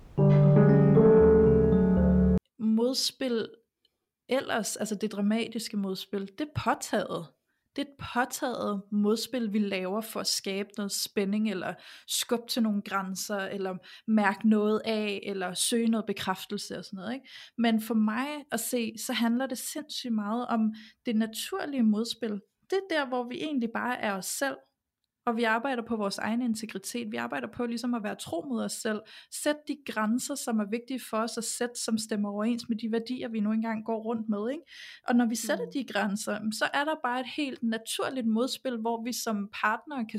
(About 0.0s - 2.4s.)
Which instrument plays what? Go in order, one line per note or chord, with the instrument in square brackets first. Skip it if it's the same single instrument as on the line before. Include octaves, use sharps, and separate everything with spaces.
[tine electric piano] D3 [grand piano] G3
[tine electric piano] F#3
[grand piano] G#3
[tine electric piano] C#4
[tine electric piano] F3 [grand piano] A3
[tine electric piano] D2
C#3
F#3
D2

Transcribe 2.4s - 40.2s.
modspil ellers, altså det dramatiske modspil, det er påtaget det er et påtaget modspil, vi laver for at skabe noget spænding, eller skubbe til nogle grænser, eller mærke noget af, eller søge noget bekræftelse og sådan noget. Ikke? Men for mig at se, så handler det sindssygt meget om det naturlige modspil. Det er der, hvor vi egentlig bare er os selv, og vi arbejder på vores egen integritet. Vi arbejder på ligesom at være tro mod os selv. Sæt de grænser, som er vigtige for os at sætte, som stemmer overens med de værdier, vi nu engang går rundt med. Ikke? Og når vi sætter mm. de grænser, så er der bare et helt naturligt modspil, hvor vi som partnere kan